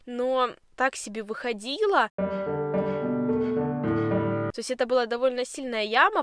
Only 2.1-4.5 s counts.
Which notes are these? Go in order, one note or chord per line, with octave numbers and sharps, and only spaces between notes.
G3
D3
G3
B2
A3
D3
A2
G3